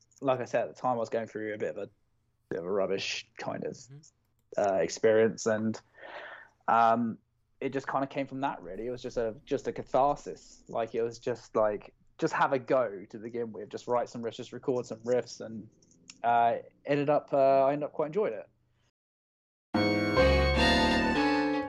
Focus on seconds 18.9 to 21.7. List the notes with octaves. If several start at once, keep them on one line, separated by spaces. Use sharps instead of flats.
E2 G#2 C#6
C#2 F#2 F#4 G#4 C5
D#1 B3 F5 A5 A#5
D3 C#4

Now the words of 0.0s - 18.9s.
like I said at the time, I was going through a bit of a bit of a rubbish kind of mm-hmm. uh, experience, and um, it just kind of came from that. Really, it was just a just a catharsis. Like it was just like just have a go to begin with, just write some riffs, just record some riffs, and uh, ended up uh, I ended up quite enjoyed it